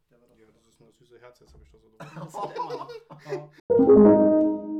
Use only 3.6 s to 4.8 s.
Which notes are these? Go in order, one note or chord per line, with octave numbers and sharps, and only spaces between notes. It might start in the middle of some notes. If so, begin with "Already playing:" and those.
A#4
C4
G#4
G#3
D#4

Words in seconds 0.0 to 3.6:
Der war doch Ja, das ist nur das süße Herz, jetzt habe ich das so Das hat immer noch.